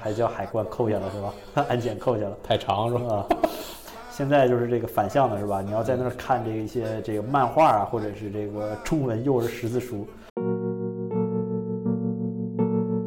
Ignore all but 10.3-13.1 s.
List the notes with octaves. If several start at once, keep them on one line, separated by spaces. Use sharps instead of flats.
A#2 F#3 A#3 F#4 A#4
A#2 F#3 A#3 A4
A#2 F#3 A#3
A#2 F#3 A#3 A4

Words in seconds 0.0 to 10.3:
还叫海关扣下了是吧？安检扣下了。太长是吧？啊，现在就是这个反向的是吧？你要在那儿看这一些这个漫画啊，或者是这个中文幼儿识字书，